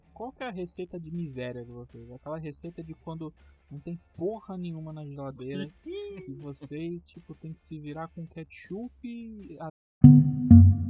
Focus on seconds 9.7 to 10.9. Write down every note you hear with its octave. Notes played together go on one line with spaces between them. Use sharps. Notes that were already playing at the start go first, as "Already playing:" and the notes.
D3 B3
F#2 A#3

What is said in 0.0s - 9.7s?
Qual que é a receita de miséria de vocês? Aquela receita de quando não tem porra nenhuma na geladeira e vocês tipo tem que se virar com ketchup,